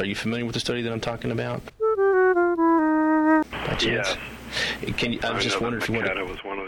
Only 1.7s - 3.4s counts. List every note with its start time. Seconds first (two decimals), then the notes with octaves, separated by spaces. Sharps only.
1.80 A4
1.96 G4
2.13 F#4
2.35 F4
2.57 E4
2.79 D#4